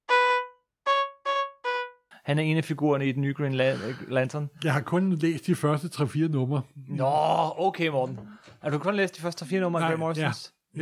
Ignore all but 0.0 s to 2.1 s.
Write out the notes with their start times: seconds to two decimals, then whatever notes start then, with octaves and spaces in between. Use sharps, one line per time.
0.09 B4
0.87 C#5
1.26 C#5
1.65 B4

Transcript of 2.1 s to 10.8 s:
Han er en af figurerne i den nye Green Lantern. Jeg har kun læst de første 3-4 numre. Nå, okay Morten. Har du kun læst de første 3-4 numre af Graham Morrisons? Ja.